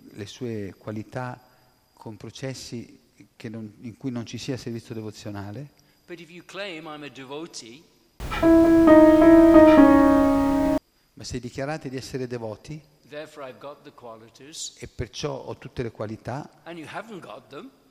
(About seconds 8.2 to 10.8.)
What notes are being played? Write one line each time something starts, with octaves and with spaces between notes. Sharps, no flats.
E4
E4
D#4
E4
D#4
C#4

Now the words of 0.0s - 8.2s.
le sue qualità con processi non- in cui non ci sia servizio devozionale, But if you claim I'm a devotee,